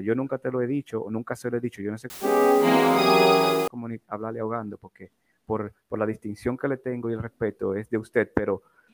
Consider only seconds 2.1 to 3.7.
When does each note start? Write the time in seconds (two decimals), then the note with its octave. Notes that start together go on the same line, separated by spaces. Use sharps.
2.23 G#3 B3 C#4 G4 G#4
2.63 E3 F#3 G#3 A#3 C4
2.97 C#4 G4 G#4 A#4 D#6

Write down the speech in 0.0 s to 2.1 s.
Yo nunca te lo he dicho, o nunca se lo he dicho, yo no sé